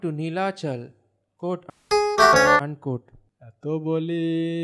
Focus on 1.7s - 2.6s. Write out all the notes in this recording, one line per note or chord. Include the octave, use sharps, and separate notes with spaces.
G#4
A3 E4 F#4 G4
D2 C#4 C#5
D4